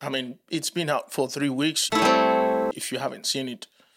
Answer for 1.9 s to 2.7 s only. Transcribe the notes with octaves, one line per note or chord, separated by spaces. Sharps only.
G3 A3 C4 E4 C#5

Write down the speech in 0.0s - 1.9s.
I mean, it's been out for three weeks.